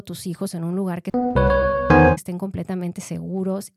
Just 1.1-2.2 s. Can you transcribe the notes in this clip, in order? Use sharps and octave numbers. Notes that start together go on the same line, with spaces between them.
B3
C2 B4 C#5
C#5
E2 D#3 B3 C5 G#5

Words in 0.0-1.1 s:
a tus hijos en un lugar que